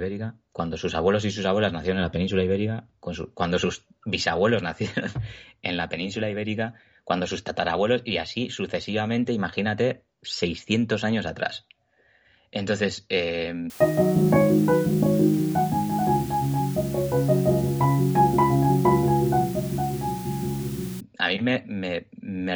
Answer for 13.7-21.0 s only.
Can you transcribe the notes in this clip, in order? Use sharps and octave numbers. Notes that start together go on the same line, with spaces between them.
D#3 D#5
F#3 D#5
G#1
G#2 C#5
D#3
F#3 B4
G#1
G#2 C#5
D#3
F#3
G#1 F#5
G#2 G#5
D#3 G#5
F#5
C#2 G#5
C#2
G#5
C#3
G#5
F#3
C#2 D#5
C#2 C#5
C#3 B4
F#3 D#5
C#2 D#5
C#2
C#3 B5
F#3
C#2 G#5
C#2
B5
C#3
G#5
F#3
C#2 B5
C#2
G#5
B2
F#5
F#3
C#2 D#5
C#2
F#5
B2
G#5
F#3
C#2
C#2
B2
F#3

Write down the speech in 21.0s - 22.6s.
a mí me, me